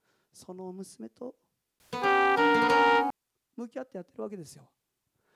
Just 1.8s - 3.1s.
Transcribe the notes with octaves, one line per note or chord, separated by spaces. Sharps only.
B3
C#4 G4
D4 A#4
A#3
B3
C#4 A#4